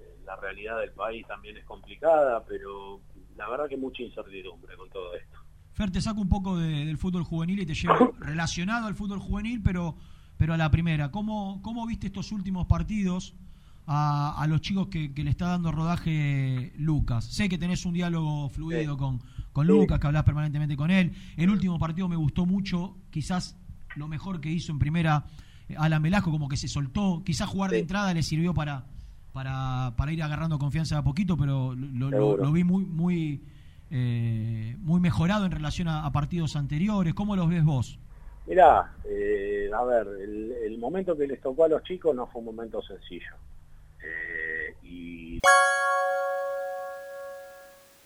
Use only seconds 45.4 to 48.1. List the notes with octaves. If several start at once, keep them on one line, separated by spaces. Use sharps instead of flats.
C#5 F#5 C#6 F6 G#6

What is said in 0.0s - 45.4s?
la realidad del país también es complicada, pero la verdad que mucha incertidumbre con todo esto. Fer, te saco un poco del fútbol juvenil y te llevo relacionado al fútbol juvenil, pero, pero a la primera. ¿Cómo, cómo viste estos últimos partidos a, los chicos que, le está dando rodaje Lucas? Sé que tenés un diálogo fluido con, con Lucas, que hablas permanentemente con él. El último partido me gustó mucho, quizás lo mejor que hizo en primera eh, Alan Velasco, como que se soltó. Quizás jugar de entrada le sirvió para, para, para ir agarrando confianza a poquito, pero lo, lo vi muy, muy eh, muy mejorado en relación a, partidos anteriores. ¿Cómo los ves vos? Mirá, eh, a ver, el, momento que les tocó a los chicos no fue un momento sencillo. Eh, y